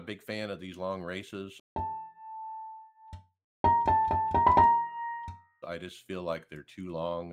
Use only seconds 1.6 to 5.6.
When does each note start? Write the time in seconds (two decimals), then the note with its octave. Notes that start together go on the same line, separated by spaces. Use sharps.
1.76 A5
3.64 A#5
3.88 A5
4.11 A5
4.34 A#5
4.47 B5
4.57 A#5